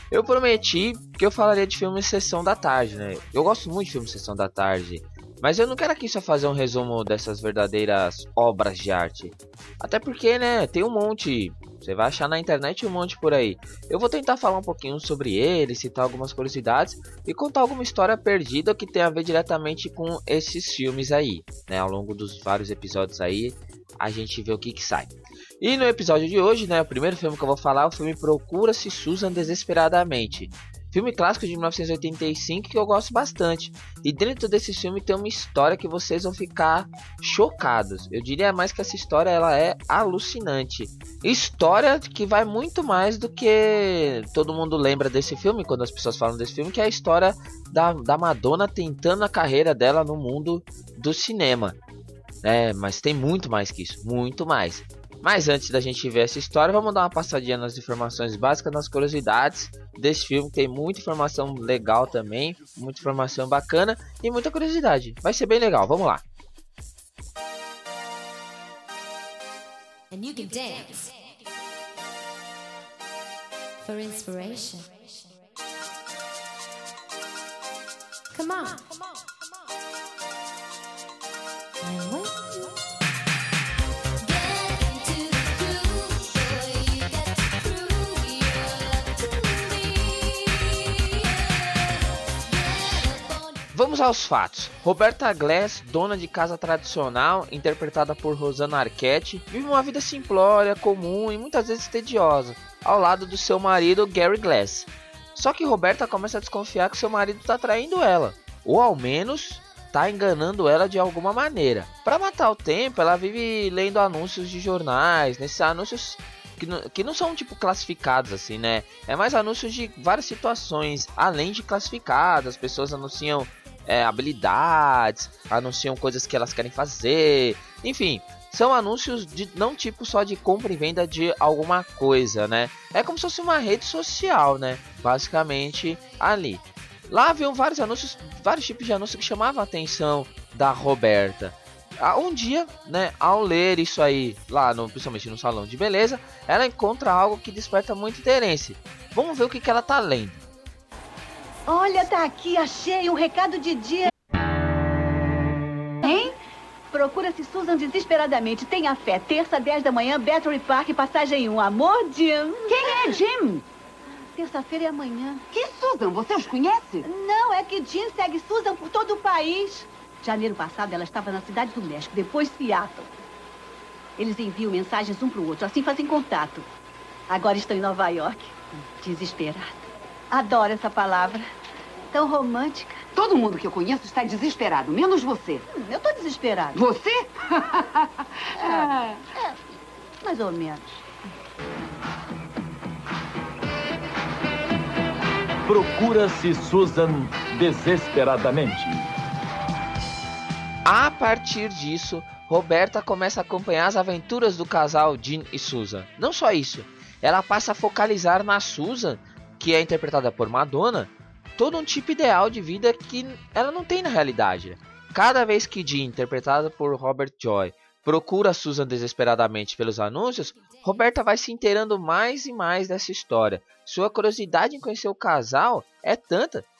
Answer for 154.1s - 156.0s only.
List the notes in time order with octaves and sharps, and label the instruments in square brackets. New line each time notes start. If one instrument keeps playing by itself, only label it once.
[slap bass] E2 [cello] D3